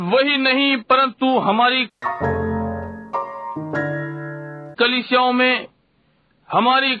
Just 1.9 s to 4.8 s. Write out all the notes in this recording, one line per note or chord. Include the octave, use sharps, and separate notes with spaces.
F5 A#5 C#6 D#6 A6 A#6
F1 C#3 A3 A#5 G#6
C#5 A#5 C6 D6
D#3
D3 E4 F6 G#6 A#6